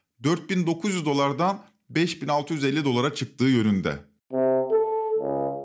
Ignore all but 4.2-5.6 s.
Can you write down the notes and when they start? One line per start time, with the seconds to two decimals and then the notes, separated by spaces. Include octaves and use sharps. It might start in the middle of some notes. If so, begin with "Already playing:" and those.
4.32 C3
4.71 A4
5.19 C#2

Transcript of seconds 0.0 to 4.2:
4900 dolardan 5650 dolara çıktığı yönünde.